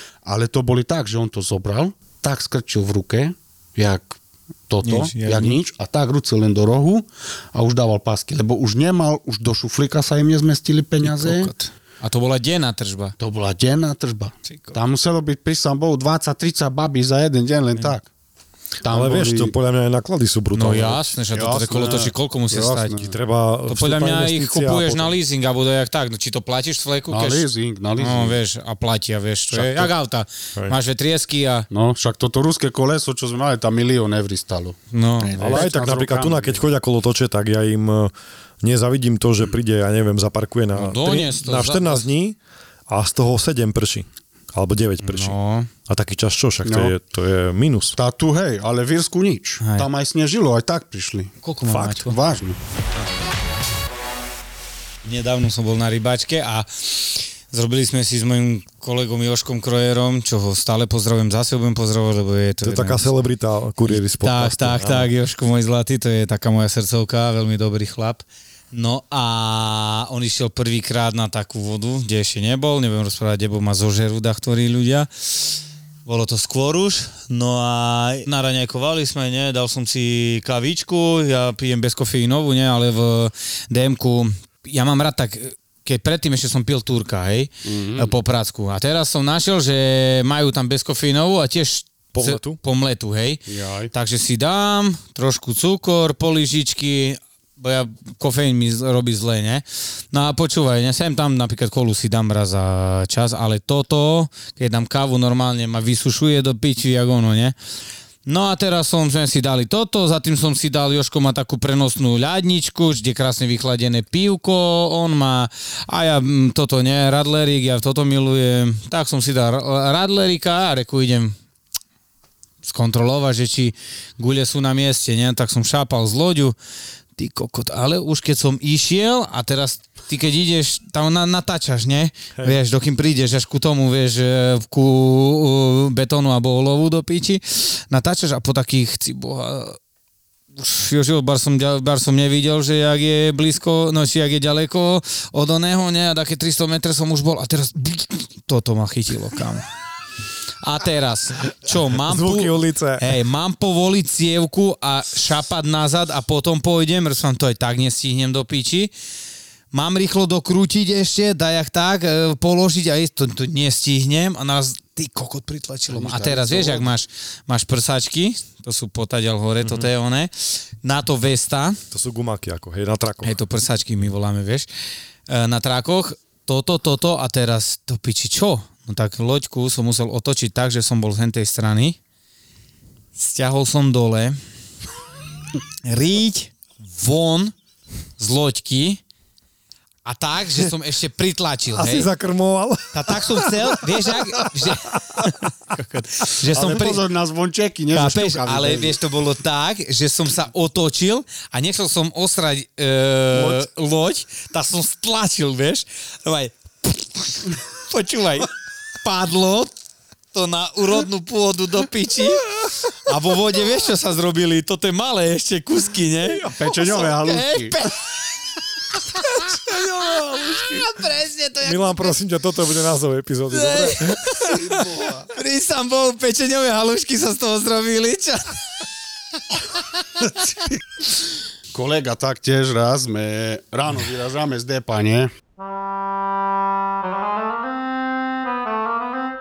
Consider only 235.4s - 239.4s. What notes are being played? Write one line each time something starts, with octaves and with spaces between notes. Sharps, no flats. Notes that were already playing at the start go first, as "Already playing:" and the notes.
G3
F#3
G3
G#3
A3
A#3
C4
B3
A3
A#3
B3
C4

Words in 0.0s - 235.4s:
ale to boli tak, že on to zobral, tak skrčil v ruke, jak toto, Nič, jak jak nič, a tak rucil len do rohu a už dával pásky, lebo už nemal, už do šuflíka sa im nezmestili peniaze. A to bola denná tržba. To bola denná tržba. Tam muselo byť pri Bohu 20-30 babí za jeden deň len tak. Tam Ale vieš, to podľa mňa aj náklady sú No brutálne. jasné, že to Jasné. kolotočí koľko musí Jasné. stať. Ti treba To podľa mňa ich kupuješ a na potom- leasing, alebo jak tak, no či to platíš v fleku, Na keď... leasing, na leasing. No vieš, a platia, vieš, to Však je, to- jak auta. Hej. Máš vetriesky a... No, však toto ruské koleso, čo sme mali, tam milión eur stalo. No, Ale aj tak 15 napríklad tu, keď chodia kolo toče, tak ja im e, nezavidím to, že príde, ja neviem, zaparkuje na, No donies to, na za- 14 dní a z toho 7 prší. Alebo 9 prší. no. A taký čas čo? Však to, No. je, to je minus. Tá tu, hej, ale v Írsku nič. Hej. Tam aj snežilo, aj tak prišli. Koľko má Maťko? Vážne. Nedávno som bol na rybačke a zrobili sme si s mojim kolegom Joškom Krojerom, čo ho stále pozdravujem, zase ho budem pozdravovať, lebo je to... To je taká z- celebrita kuriéry z Tak, podcastu. tak, tak, Joško môj zlatý, to je taká moja srdcovka, veľmi dobrý chlap. No a on išiel prvýkrát na takú vodu, kde ešte nebol, neviem rozprávať, kde bol, ma zožerú ktorí ľudia. Bolo to skôr už, no a na raňajkovali sme, ne, dal som si kavičku, ja pijem bez kofeínovú, ne, ale v DM-ku, ja mám rád tak, keď predtým ešte som pil Turka, hej, mm-hmm. po prácku. A teraz som našiel, že majú tam bezkofínovú a tiež Pomletú? pomletu, hej. Jaj. Takže si dám trošku cukor, poližičky, bo ja kofeín mi robí zle, ne? No a počúvaj, ne, sem tam napríklad kolu si dám raz za čas, ale toto, keď dám kávu normálne, ma vysušuje do piči, jak ono, ne? No a teraz som, sme si dali toto, za tým som si dal, Joško má takú prenosnú ľadničku, kde krásne vychladené pívko, on má, a ja mm, toto nie, radlerík, ja toto milujem, tak som si dal ra- radlerika a reku idem skontrolovať, že či gule sú na mieste, ne? tak som šápal z loďu, ty kokot, ale už keď som išiel a teraz ty keď ideš, tam na, natáčaš, ne? Hej. Vieš, dokým prídeš až ku tomu, vieš, e, ku uh, betónu alebo olovu do piči, natáčaš a po takých, ci boha, už jo, bar som, bar som nevidel, že jak je blízko, no či jak je ďaleko od oného, ne, a také 300 metrov som už bol a teraz toto ma chytilo, kam. A teraz, čo, mám Zvuky pu- ulice. Hej, mám povoliť cievku a šapať nazad a potom pôjdem, som to aj tak nestihnem do piči. Mám rýchlo dokrútiť ešte, dajak tak, e, položiť a ísť, to, to nestihnem a nás ty kokot pritlačilo. A teraz vieš, ak máš, máš prsačky, to sú potadiaľ hore, toto je oné, na to vesta, To sú gumáky ako, hej, na trakoch. Hej, to prsačky my voláme, vieš. E, Na trákoch toto, toto a teraz to piči čo? No tak loďku som musel otočiť tak, že som bol z hentej strany. Stiahol som dole. Ríď von z loďky a tak, že som ešte pritlačil, Asi hej. zakrmoval. A tak som chcel, vieš, ak, že, že som Ale pri... pozor na zvončeky, nie? Chápeš, ale vieš, to bolo tak, že som sa otočil a nechcel som osrať e, loď. loď, tak som stlačil, vieš. Počúvaj, padlo to na úrodnú pôdu do piči a vo vode vieš, čo sa zrobili? Toto je malé ešte kusky, ne? Pečeňové halušky. Hej, pe... Presne to, jak Milan, prosím ťa, toto bude názov epizódy. Dobre? pri som bol, pečeňové halušky sa z toho zrobili, čo? Kolega taktiež raz sme ráno vyražame z depa, nie?